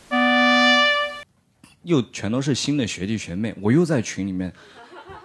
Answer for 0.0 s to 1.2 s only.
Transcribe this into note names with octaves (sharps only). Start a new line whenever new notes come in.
B3 D5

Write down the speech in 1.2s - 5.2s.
又全都是新的学弟学妹，我又在群里面，